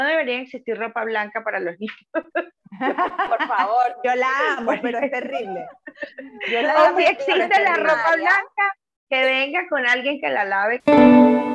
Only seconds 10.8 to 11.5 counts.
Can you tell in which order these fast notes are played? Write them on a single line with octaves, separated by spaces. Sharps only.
D4 A4 B3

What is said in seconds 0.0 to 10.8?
debería existir ropa blanca para los niños. Por favor. Yo la amo, pero es terrible. o si existe la ropa blanca, que venga con alguien que la lave,